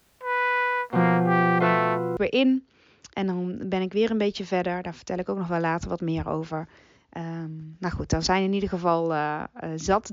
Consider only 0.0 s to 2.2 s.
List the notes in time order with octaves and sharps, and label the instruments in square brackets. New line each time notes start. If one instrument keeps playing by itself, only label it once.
[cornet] B4
[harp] B2 F3 [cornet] A#3
[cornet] G4
[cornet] A3 [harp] F4 B4 E6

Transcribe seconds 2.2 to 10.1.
weer in. En dan ben ik weer een beetje verder. Daar vertel ik ook nog wel later wat meer over. Um, nou goed, dan zijn in ieder geval uh, uh, zat